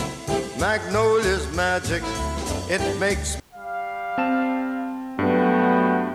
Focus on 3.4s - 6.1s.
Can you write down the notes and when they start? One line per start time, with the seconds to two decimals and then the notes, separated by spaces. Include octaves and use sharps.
3.54 G3 F5
4.18 C4 A5 E7
5.19 G2 F#3 A3 B3 F#4 G5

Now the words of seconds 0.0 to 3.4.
Magnolia's magic, it makes